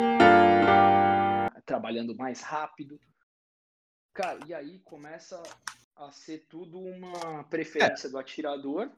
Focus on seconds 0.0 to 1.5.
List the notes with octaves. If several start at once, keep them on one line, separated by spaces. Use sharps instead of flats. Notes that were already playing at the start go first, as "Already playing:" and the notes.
Already playing: A#3 G4
G2 F4 A4
F4
G2 G4